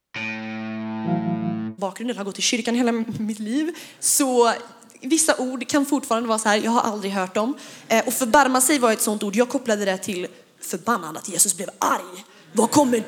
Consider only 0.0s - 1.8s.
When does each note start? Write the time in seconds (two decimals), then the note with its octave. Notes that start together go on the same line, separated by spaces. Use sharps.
0.16 A2
1.05 E3 F#3 F5